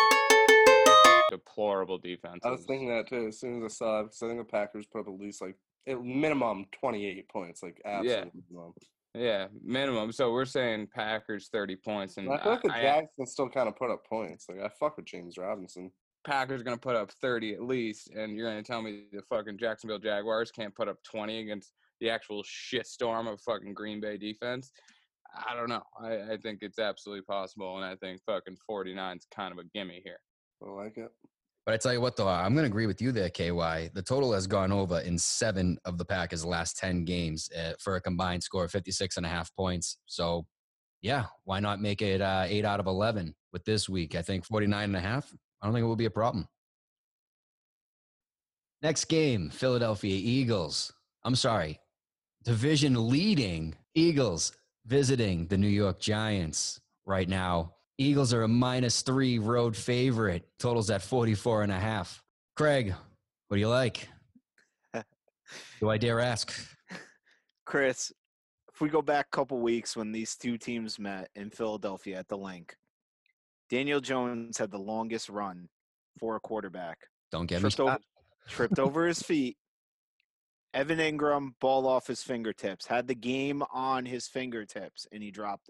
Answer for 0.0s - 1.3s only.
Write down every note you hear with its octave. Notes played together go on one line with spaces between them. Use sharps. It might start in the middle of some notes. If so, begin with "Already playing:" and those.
Already playing: A4 C#6
C#5
A4
A4
C5
D#5
F4 C#6